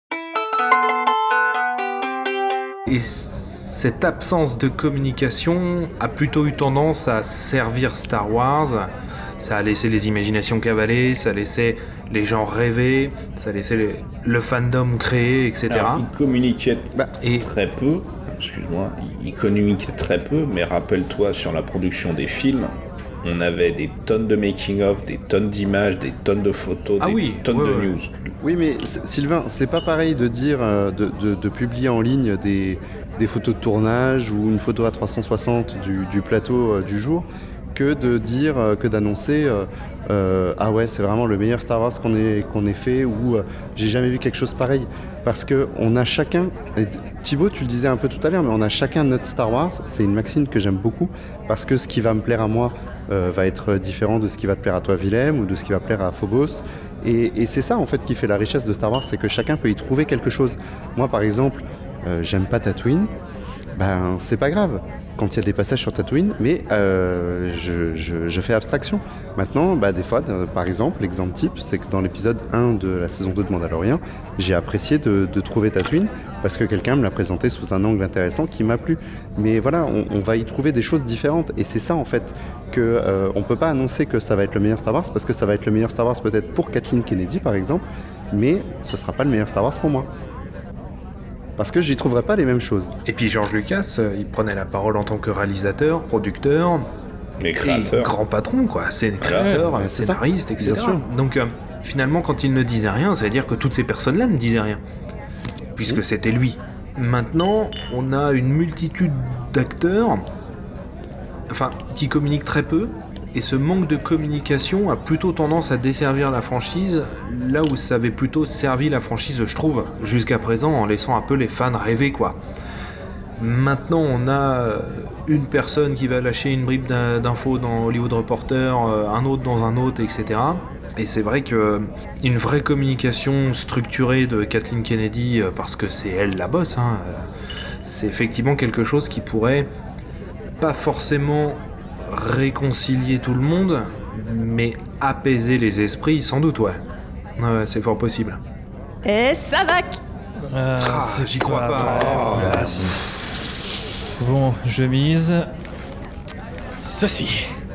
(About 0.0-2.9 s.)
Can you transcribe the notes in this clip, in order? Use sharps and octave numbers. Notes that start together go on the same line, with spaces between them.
E4
A4 E6
E6
B3
C6
A4
C6
A4 C6
B3
B3
G4
C4
G4
C4